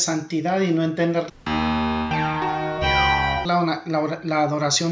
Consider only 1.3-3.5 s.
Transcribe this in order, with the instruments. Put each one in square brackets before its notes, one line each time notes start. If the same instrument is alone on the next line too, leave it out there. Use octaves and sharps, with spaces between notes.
[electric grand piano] D#2
[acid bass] D#3 [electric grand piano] G5 A5
[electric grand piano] F#4
[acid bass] C#2 [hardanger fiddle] G5 B5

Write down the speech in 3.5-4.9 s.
la, la, adoración